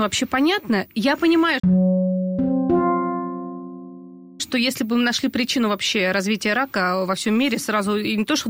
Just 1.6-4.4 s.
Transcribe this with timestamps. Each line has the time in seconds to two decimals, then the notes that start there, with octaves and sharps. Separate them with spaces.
1.63 F#3
2.39 C4
2.70 F4